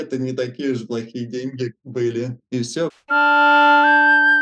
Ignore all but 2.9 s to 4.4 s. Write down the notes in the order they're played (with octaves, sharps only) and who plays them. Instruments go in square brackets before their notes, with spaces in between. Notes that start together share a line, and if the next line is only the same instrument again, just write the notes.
[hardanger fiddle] D4 [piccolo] F6
[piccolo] G6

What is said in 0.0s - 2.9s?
это не такие уж плохие деньги были. И все,